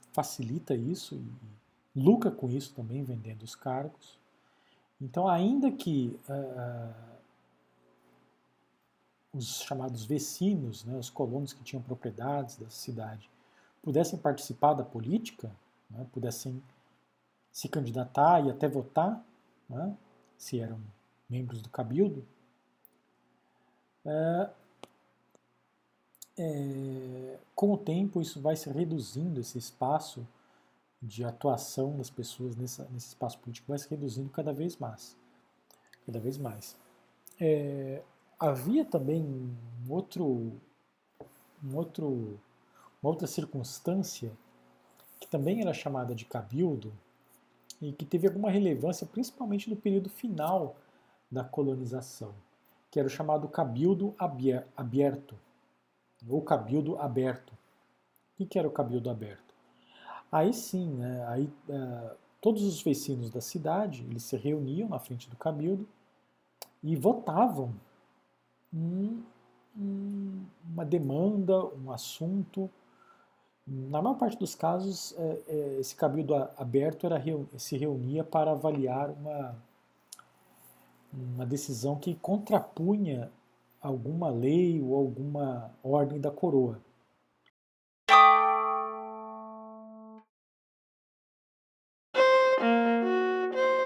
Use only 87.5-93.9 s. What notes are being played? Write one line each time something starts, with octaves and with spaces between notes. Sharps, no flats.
A3 G5 D6 D#6
C5
A#3
F#4
C5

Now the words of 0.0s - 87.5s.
facilita isso e lucra com isso também, vendendo os cargos. Então, ainda que uh, os chamados vecinos, né, os colonos que tinham propriedades da cidade, pudessem participar da política, né, pudessem se candidatar e até votar, né, se eram membros do cabildo, é, é, com o tempo isso vai se reduzindo, esse espaço de atuação das pessoas nessa, nesse espaço político vai se reduzindo cada vez mais. Cada vez mais. É, havia também um outro, um outro, uma outra circunstância que também era chamada de cabildo e que teve alguma relevância, principalmente no período final da colonização, que era o chamado cabildo aberto, ou cabildo aberto. O que era o cabildo aberto? Aí sim, né, aí, uh, todos os vecinos da cidade eles se reuniam na frente do cabildo e votavam um, um, uma demanda, um assunto. Na maior parte dos casos, é, é, esse cabildo aberto era, se reunia para avaliar uma, uma decisão que contrapunha alguma lei ou alguma ordem da coroa.